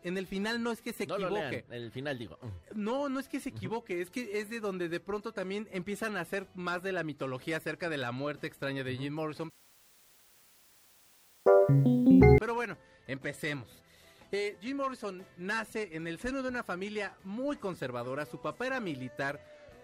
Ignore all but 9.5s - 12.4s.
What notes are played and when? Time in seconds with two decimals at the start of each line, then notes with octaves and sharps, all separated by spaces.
11.46 G4 B4 D5 F5
11.69 C#3
11.86 B3
12.06 F#3 C4
12.20 D2 C3 F#4 G#4 F#5 C7